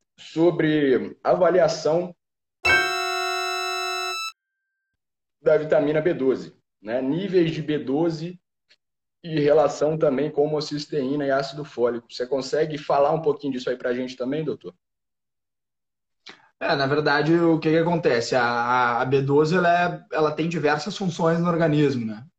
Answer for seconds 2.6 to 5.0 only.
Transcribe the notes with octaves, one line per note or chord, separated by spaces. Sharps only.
F#4 F5 E6 G6 C#7 E7